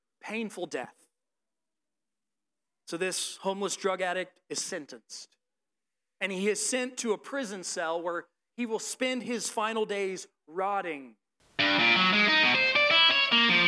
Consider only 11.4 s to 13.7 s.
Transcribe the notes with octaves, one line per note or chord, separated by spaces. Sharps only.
G2
A#2
F#3
G#3
D#4
B2
C5
D5
E4
C#5
A#3
F3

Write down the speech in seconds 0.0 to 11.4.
painful death. So, this homeless drug addict is sentenced. And he is sent to a prison cell where he will spend his final days rotting